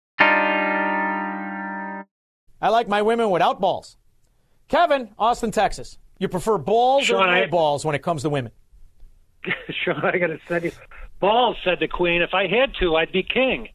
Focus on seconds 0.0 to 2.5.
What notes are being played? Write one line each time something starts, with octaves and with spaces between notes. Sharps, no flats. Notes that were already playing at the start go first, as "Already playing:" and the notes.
G3 D4 D#4 F4